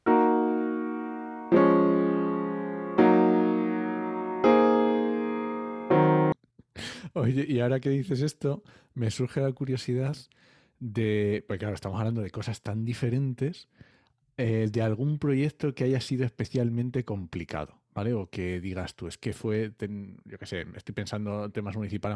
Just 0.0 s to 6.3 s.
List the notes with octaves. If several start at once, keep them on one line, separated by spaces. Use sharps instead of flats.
A#3 D#4 F#4 A#4
F3 G#3 C#4
F#3 A#3 D#4
A#3 D#4 G#4 C5
D#3 F#3 C4